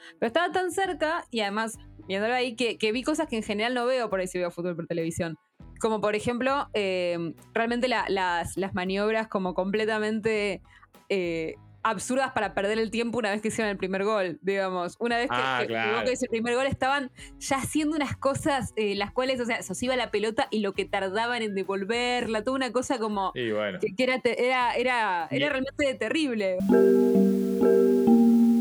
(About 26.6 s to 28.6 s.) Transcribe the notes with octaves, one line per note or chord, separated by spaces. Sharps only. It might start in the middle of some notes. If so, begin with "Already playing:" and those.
Already playing: G3
B3 G4 A#4
G3
B3 G4 A#4
A#3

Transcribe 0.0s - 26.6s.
Pero estaba tan cerca y además, viéndolo ahí, que, que vi cosas que en general no veo por ahí si veo fútbol por televisión. Como por ejemplo, eh, realmente la- las, las maniobras como completamente eh, absurdas para perder el tiempo una vez que hicieron el primer gol. Digamos, una vez que, Ah, que- que claro. Boca hizo el primer gol estaban ya haciendo unas cosas, eh, las cuales, o sea, se os iba la pelota y lo que tardaban en devolverla, toda una cosa como Y bueno. que, que era, te- era, era, Y- era realmente terrible.